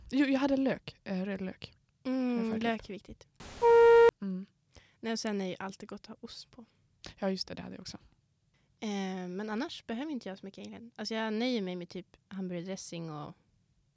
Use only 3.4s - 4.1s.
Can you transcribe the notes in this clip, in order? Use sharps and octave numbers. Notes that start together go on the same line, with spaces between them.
A#4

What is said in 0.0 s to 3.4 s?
Jo, jag hade lök. Eh, röd lök. Mm, lök är viktigt.